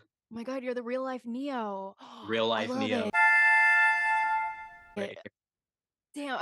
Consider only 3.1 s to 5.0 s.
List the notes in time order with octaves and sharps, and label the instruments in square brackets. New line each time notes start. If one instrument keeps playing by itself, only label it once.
[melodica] F5 A5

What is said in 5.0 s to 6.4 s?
Right Damn.